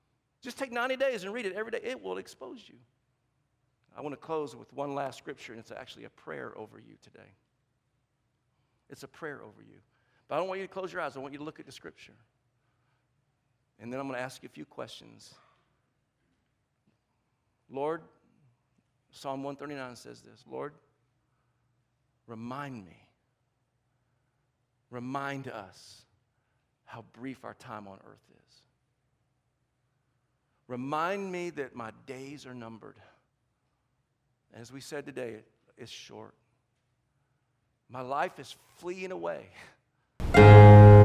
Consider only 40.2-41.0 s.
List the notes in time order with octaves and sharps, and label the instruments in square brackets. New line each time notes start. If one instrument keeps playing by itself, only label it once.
[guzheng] G#2 F5